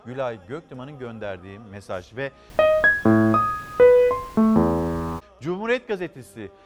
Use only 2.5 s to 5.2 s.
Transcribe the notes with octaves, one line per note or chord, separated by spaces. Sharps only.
D#5
G#6
A2
D#6
B4
C6
A3
E2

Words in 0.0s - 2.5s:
Gülay Göktuman'ın gönderdiği mesaj ve